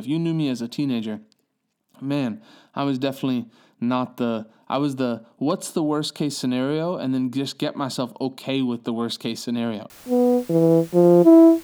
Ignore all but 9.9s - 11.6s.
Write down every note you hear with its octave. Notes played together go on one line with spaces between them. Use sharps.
B3
E3
F3
E4